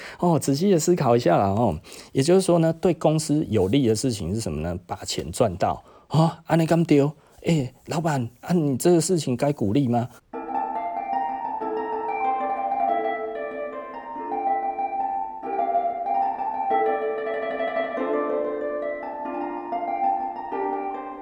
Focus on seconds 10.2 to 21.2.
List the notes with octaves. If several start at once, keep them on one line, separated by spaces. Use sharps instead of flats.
E4 A#4 A5
G5
A5
F5
G5
A#5
A5
A5
E4 A4 A5
A#5
A5
G5
C5
D5
G5
F5
G5
F5
E4 A4 E5
E5
D5
D5
C5
A#5
D4 F4 A4
G5
E5
G5
G5
A5
E4 G4 A#4 G5
G5
F5
F5
F5
G5
A#5
A5
A5
G5
E4 A4 E5
D5
D5
D5
E5
D5
E5
D5
E5
D5
E5
D5
D4 F4 A4 C5
D5
C5
C5
D5
E5
A5
D4 F4
A5
A#5
A5
F5
G5
A5
A5
A#5
D4 G4 A#4 A5
G5
C5